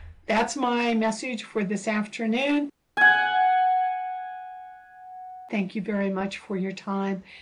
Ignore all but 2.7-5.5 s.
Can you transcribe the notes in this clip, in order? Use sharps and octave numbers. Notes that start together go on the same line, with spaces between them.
F#5 G#5